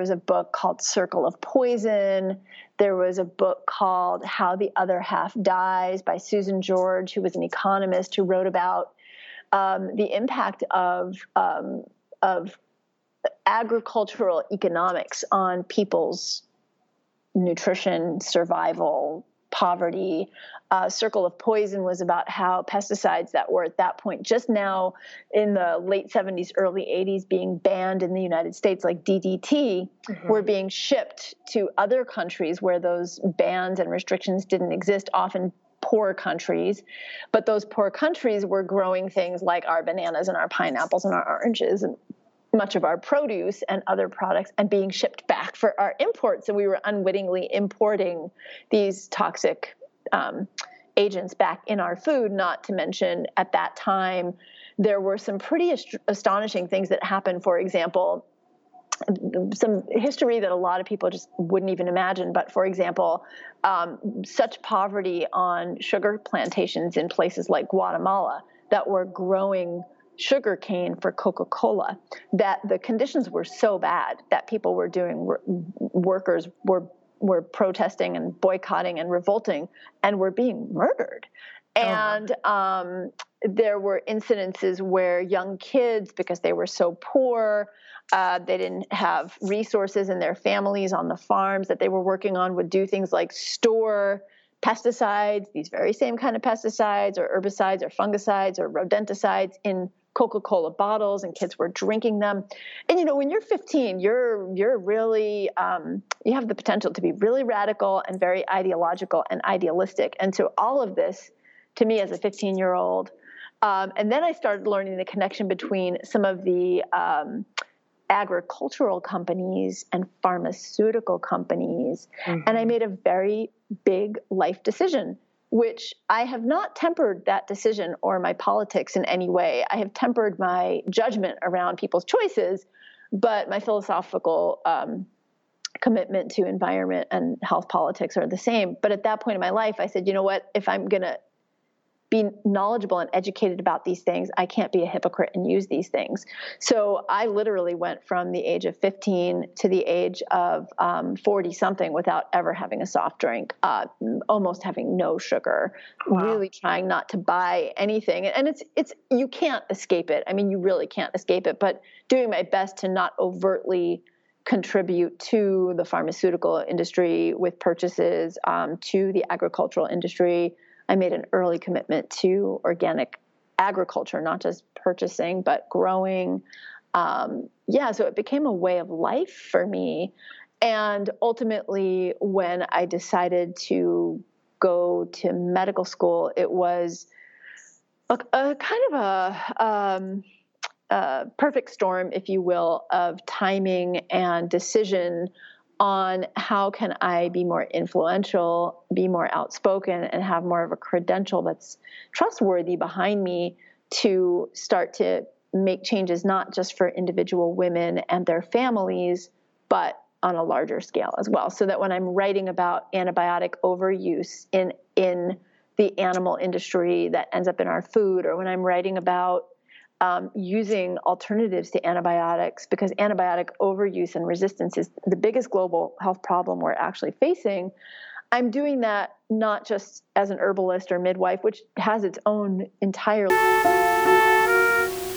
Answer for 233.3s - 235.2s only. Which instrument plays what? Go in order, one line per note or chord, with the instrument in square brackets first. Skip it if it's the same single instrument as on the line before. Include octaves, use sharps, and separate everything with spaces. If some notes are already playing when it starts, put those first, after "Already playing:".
Already playing: [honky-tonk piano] F#4 [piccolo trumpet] A4
[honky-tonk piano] F4 [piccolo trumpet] A4
[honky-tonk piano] F#4 [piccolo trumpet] A4
[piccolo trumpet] A#4